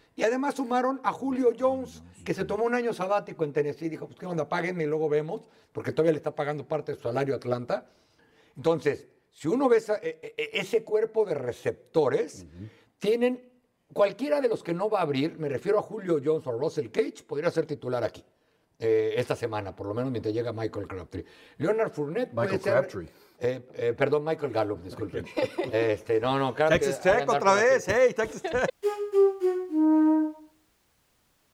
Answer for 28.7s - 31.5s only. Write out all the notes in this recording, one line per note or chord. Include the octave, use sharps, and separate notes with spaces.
G#4
G4
F#4
D#4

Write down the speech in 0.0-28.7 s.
Y además sumaron a Julio Jones, que se tomó un año sabático en Tennessee. Dijo, pues qué onda, páguenme y luego vemos, porque todavía le está pagando parte de su salario a Atlanta. Entonces, si uno ve e, e, ese cuerpo de receptores, tienen cualquiera de los que no va a abrir, me refiero a Julio Jones o Russell Cage, podría ser titular aquí. Eh, esta semana, por lo menos mientras llega Michael Crabtree. Leonard Fournette Michael Crabtree. Eh, eh, perdón, Michael Gallup, disculpen. Este, no, no, Texas Tech otra vez, hey, Texas Tech.